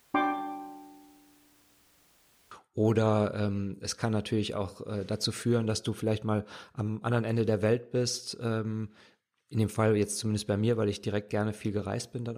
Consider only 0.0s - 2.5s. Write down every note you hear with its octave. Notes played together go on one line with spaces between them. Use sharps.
D4 F#4 D5 G5 C6 D6